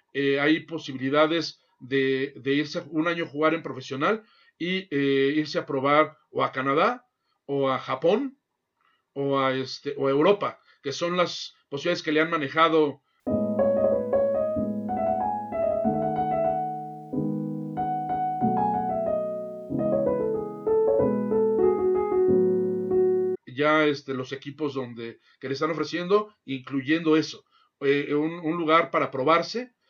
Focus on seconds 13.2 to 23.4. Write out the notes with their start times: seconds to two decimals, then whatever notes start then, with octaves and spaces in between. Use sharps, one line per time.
13.27 A2 G#3 B3 D#5
13.59 C#5
13.76 D#5
13.84 C#5
13.92 B4
14.13 C#5
14.34 D#5
14.56 A2 G#3 B3
14.88 F#5
14.97 E5
15.06 F#5
15.20 G#5
15.52 E5
15.62 D#5
15.70 E5
15.84 D#3 A3 F#5
15.93 E5
16.02 F#5
16.16 F#5
16.31 E5
16.44 F#5
17.13 D#3 G#3 B3
17.77 F#5
18.09 F#5
18.41 B2 F#3 A3 F#5
18.57 G#5
18.74 F#5
18.89 E5
19.06 D#5
19.69 C#3 E3 G#3 B3
19.79 D#5
19.92 C#5
20.06 B4
20.20 A4
20.34 G#4
20.67 A4
20.87 C#5
20.99 B2 G#3 B3 B4
21.31 A4
21.58 F#4
21.63 G#4
21.78 F#4
21.95 G#4
22.11 F#4
22.27 A2 F#3 B3
22.91 F#4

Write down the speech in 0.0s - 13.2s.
eh, hay posibilidades de, de, irse un año a jugar en profesional y irse a probar o a Canadá o a Japón o a, este, o a Europa, que son las posibilidades que le han manejado